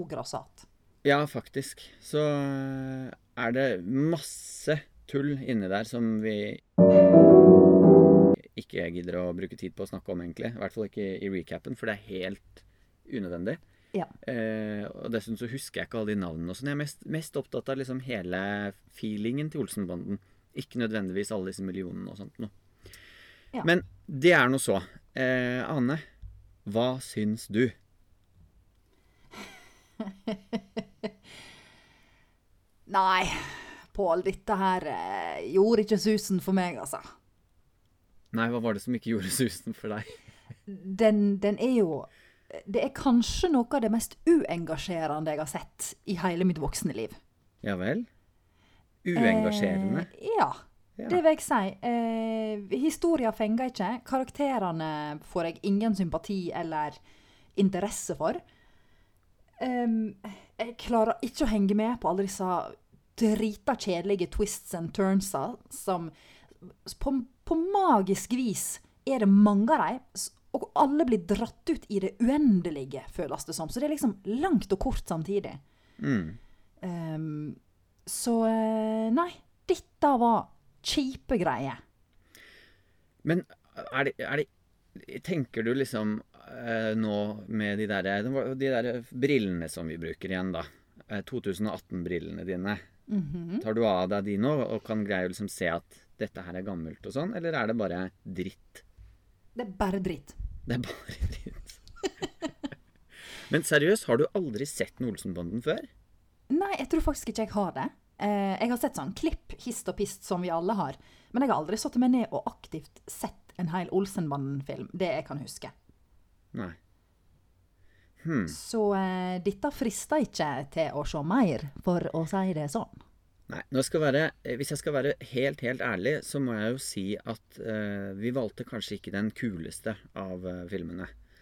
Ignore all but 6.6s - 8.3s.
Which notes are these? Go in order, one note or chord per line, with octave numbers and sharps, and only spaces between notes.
F#2 D5
D5
E3 G3 B3 E4
F#4
F#2
E3 G3 B3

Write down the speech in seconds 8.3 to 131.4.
ikke gidder å bruke tid på å snakke om, egentlig. I hvert fall ikke i recapen, for det er helt unødvendig. Ja. Eh, og dessuten så husker jeg ikke alle de navnene og sånn. Jeg er mest, mest opptatt av liksom hele feelingen til Olsenbanden. Ikke nødvendigvis alle disse millionene og sånt noe. Ja. Men det er nå så. Eh, Ane, hva syns du? Nei, Pål, dette her eh, gjorde ikke susen for meg, altså. Nei, hva var det som ikke gjorde susen for deg? Den, den er jo Det er kanskje noe av det mest uengasjerende jeg har sett i hele mitt voksne liv. Ja vel? Uengasjerende? Eh, ja, Ja. det vil jeg si. Eh, historia fenger ikke. Karakterene får jeg ingen sympati eller interesse for. Em, jeg klarer ikke å henge med på alle disse drita kjedelige twists and turnsa som på, på magisk vis er det mange av dem, og alle blir dratt ut i det uendelige, føles det som. Så det er liksom langt og kort samtidig. Mm. Um, så eh, nei, dette var kjipe greier. Men er det, er det Tenker du liksom eh, nå med de der, de der brillene som vi bruker igjen, da. Eh, 2018-brillene dine. Tar du av deg de nå og kan greie å liksom se at dette her er gammelt og sånn, eller er det bare dritt? Det er bare dritt. Det er bare dritt. Men seriøst, har du aldri sett en Olsenbanden før? Nei, jeg tror faktisk ikke jeg har det. Eh, jeg har sett sånn klipp, hist og pist, som vi alle har. Men jeg har aldri satt meg ned og aktivt sett en hel Olsenbanden-film. Det jeg kan huske. Nei. Så uh, dette frister ikke til å se mer, for å si det sånn. Nei, jeg være, eh, Hvis jeg skal være helt, helt ærlig, så må jeg jo si at uh, vi valgte kanskje ikke den kuleste av uh, filmene.